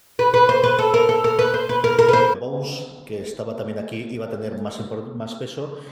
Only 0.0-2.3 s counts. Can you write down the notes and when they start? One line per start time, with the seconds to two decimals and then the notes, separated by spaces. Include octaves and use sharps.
0.19 B4
0.34 B4
0.49 C5
0.64 B4
0.79 A4
0.94 A#4
1.09 A4
1.24 A#4
1.39 B4
1.54 C5
1.69 B4
1.84 A#4
1.99 A#4
2.09 B4
2.13 C5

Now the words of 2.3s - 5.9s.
Bones, que estaba también aquí, iba a tener más, más peso.